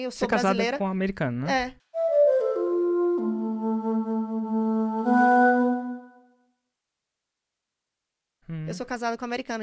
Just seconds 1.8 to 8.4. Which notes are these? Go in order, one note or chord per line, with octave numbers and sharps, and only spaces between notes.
E5
D5
C5
A4
F4
A3
A3
B3